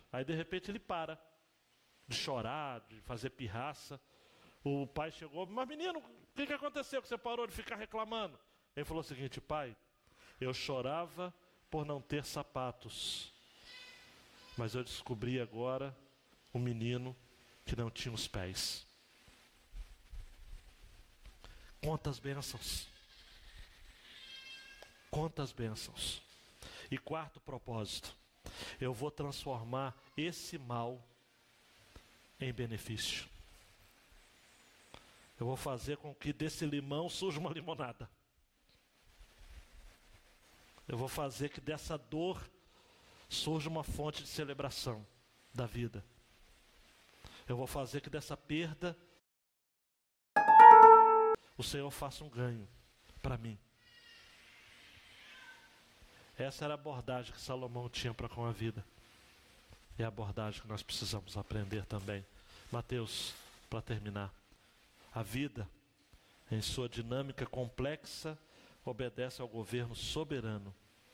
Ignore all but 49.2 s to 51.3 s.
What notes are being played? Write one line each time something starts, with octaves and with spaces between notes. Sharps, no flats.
G#5
A5
A#4
A4
A4